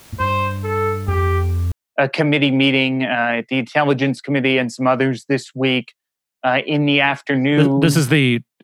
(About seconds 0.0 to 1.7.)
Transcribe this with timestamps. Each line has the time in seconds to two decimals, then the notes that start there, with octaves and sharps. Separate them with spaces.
0.12 A2
0.19 G2 C5
0.64 A4
1.07 F2 G4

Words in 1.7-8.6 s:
uh, committee meeting uh, at the Intelligence Committee and some others this week uh, in the afternoon. This is the